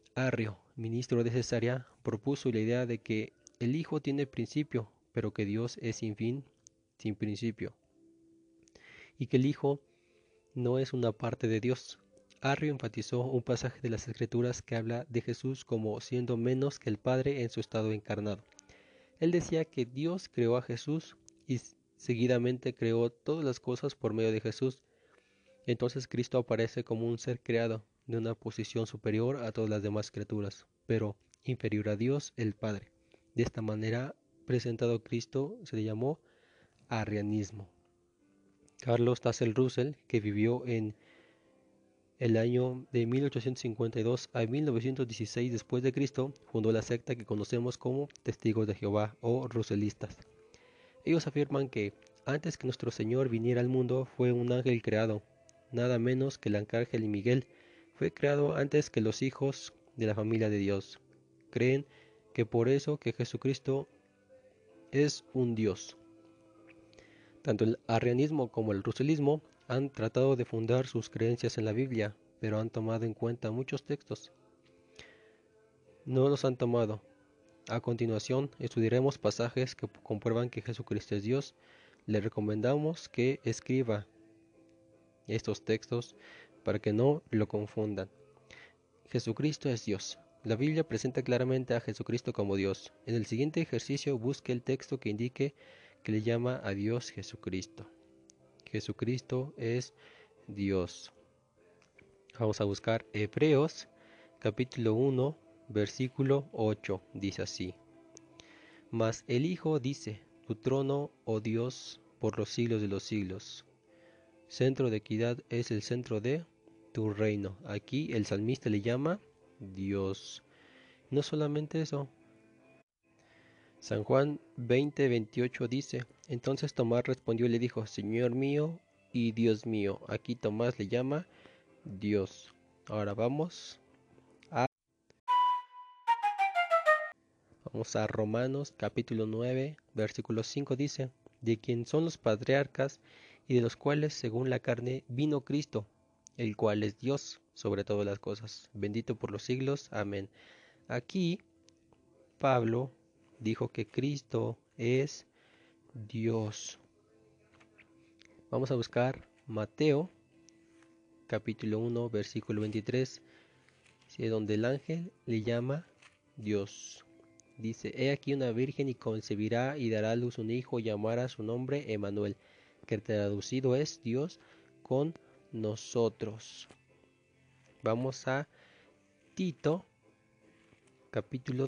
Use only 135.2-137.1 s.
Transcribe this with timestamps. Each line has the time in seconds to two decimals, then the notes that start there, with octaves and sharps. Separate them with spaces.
135.28 B5
136.08 A#5
136.23 G#5
136.39 G5
136.55 F5
136.71 E5
136.86 D#5